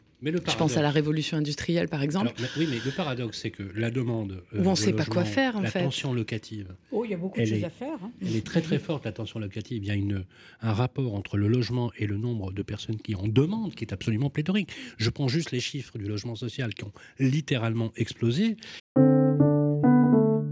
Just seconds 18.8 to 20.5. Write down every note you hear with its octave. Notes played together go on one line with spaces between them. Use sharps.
D3 C4
D3 D4
D3 B3
B3
A3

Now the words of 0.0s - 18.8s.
mais le je pense à la révolution industrielle, par exemple. Alors, oui, mais le paradoxe, c'est que la demande. Euh, Où on ne sait pas quoi faire, en la fait. La tension locative. Oh, il y a beaucoup de choses à faire. Hein. Elle est très, très forte, la tension locative. Il y a une, un rapport entre le logement et le nombre de personnes qui en demandent qui est absolument pléthorique. Je prends juste les chiffres du logement social qui ont littéralement explosé.